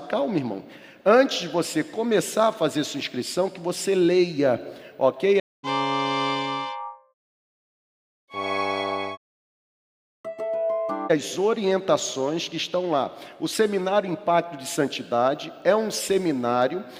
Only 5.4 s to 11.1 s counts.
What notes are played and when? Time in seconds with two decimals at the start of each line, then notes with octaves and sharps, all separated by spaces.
5.65 C#3 C5 D5 G#5 A#5 D6
8.35 G2 E5 G#5 C#6
10.25 E5
10.38 A4 E5
10.53 B4
10.69 C6
10.88 G3 D4 E4 G4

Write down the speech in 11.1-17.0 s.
As orientações que estão lá. O Seminário Impacto de Santidade é um seminário